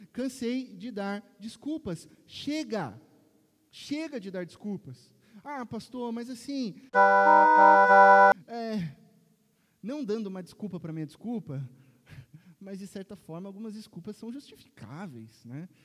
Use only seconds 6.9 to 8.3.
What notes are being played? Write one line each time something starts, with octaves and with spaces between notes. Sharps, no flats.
G3 B4
D#4
G3
G3